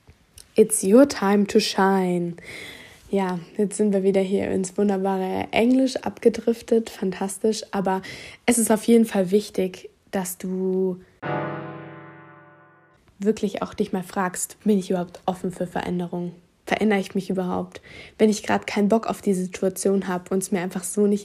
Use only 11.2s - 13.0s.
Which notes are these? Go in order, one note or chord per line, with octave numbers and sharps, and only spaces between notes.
G#2 D3 E3 F3 G3 G#3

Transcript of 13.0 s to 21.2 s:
wirklich auch dich mal fragst, bin ich überhaupt offen für Veränderungen? Verändere ich mich überhaupt? Wenn ich gerade keinen Bock auf die Situation habe und es mir einfach so nicht